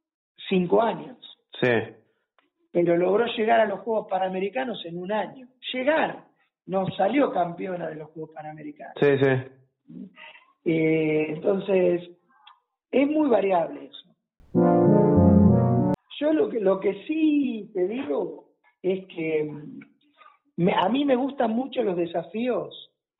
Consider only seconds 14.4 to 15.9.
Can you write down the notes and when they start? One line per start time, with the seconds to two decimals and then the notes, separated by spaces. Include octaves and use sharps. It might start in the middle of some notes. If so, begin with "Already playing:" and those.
14.54 A#2 F3 B3 D4 F4
14.85 D3 F3 G#3 D4
15.16 F#2 F3 G#3
15.46 B2 F#3 A#3
15.77 D3 F#3 D4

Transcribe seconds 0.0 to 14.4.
cinco años. Sí. Pero logró llegar a los Juegos Panamericanos en un año. Llegar. No salió campeona de los Juegos Panamericanos. Sí, sí. Eh, entonces, es muy variable eso.